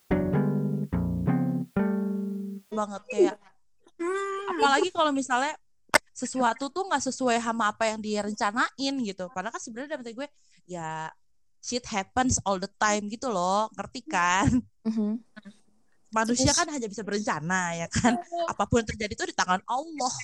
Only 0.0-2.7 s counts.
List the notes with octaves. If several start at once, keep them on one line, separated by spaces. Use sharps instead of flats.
F#1 E2 F#3 D4
D3 G3 G#3 B3
A#1 F2
C#3 F3 B3 C4
G3 A3